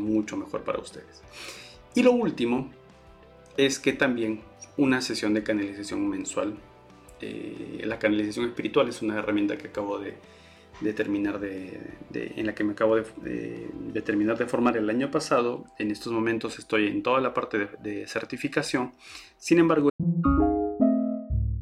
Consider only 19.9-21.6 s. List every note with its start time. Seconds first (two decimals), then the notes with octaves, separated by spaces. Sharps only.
19.99 E3 F3
20.23 G#1 D2 C#4 C#6 D#6 F6
20.37 D#4 G#4 F5
20.80 A3 C4 D#5 E5
21.30 C2 G#2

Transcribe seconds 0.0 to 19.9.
mucho mejor para ustedes. Y lo último es que también una sesión de canalización mensual. Eh, la canalización espiritual es una herramienta que acabo de, terminar de, en la que me acabo de, terminar de formar el año pasado. En estos momentos estoy en toda la parte de, certificación. Sin embargo,